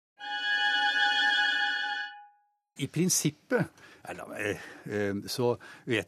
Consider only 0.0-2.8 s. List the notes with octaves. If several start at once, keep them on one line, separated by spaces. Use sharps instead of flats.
G#5 F#6 G#6 A6